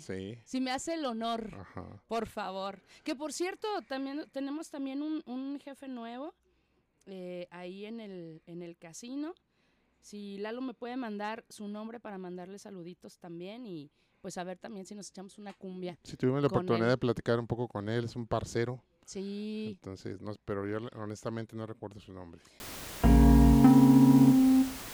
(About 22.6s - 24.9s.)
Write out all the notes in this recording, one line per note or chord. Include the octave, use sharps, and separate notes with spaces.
A#1 C#3 A#3
C4